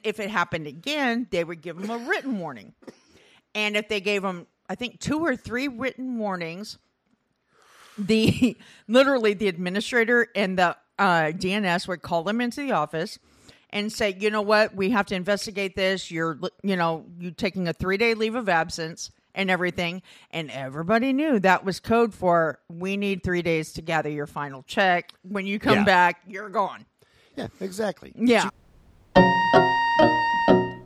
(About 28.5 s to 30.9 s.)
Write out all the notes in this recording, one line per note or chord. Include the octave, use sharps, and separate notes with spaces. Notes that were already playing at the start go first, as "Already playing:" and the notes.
C#3 F3 F#3 A#5
C3 F#4 F5
A#2 D#4
F#2 B2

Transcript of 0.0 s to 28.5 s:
if it happened again, they would give them a written warning, and if they gave them, I think, two or three written warnings, the literally the administrator and the uh, DNS would call them into the office and say, you know what, we have to investigate this. You're, you know, you taking a three day leave of absence and everything, and everybody knew that was code for we need three days to gather your final check. When you come Yeah. back, you're gone. Yeah, exactly. But Yeah. you